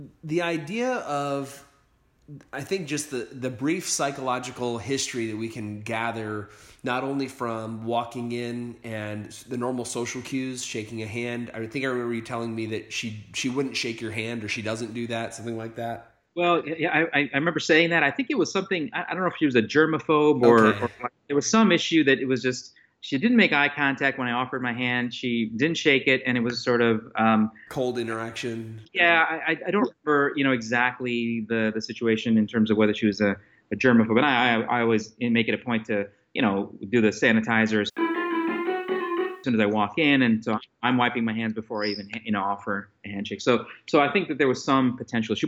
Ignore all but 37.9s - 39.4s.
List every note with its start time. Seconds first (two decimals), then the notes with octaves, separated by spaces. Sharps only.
37.98 E4
38.16 F4
38.32 E4
38.49 F4
38.67 F#4
38.89 F#4
39.00 F4
39.18 F#4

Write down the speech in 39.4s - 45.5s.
soon as I walk in, and so I'm wiping my hands before I even you know offer a handshake. So so I think that there was some potential issue.